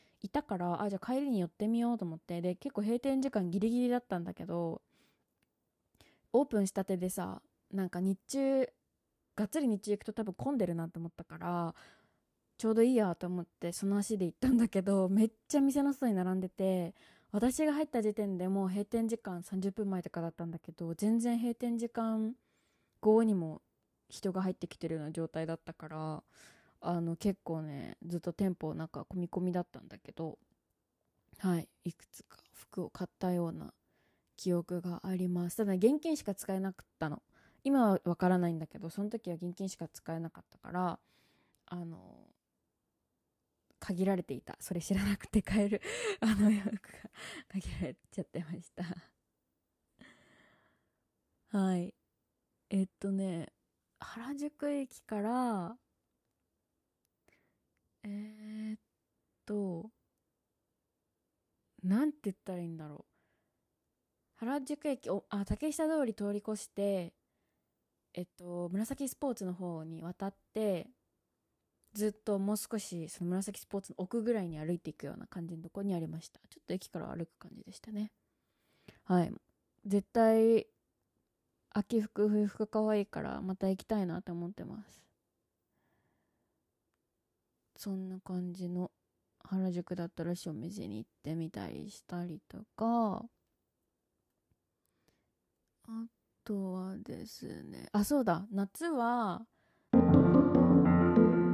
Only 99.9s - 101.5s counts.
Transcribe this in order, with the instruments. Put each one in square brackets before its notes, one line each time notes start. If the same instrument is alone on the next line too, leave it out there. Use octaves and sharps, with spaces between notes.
[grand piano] F2 [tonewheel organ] A#3 C4
[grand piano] G1
[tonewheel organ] C4 D4
[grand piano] F3
[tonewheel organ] C4 D4
[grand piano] F3
[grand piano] F2 [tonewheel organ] B3 C#4
[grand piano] D3
F2
F3
[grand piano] F3 [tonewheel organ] A3 B3
[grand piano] F3